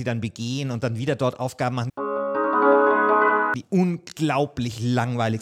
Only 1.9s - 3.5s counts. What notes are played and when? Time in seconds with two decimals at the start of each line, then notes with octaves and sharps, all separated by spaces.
1.97 G#3 C#4
2.16 G#3
2.34 G#3 D#4
2.44 C#4
2.53 G#3 B3
2.62 C#4
2.72 G#3
2.87 G#3 G#4
2.96 B4
3.09 G#3
3.22 B4
3.28 G#3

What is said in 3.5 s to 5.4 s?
die unglaublich langweilig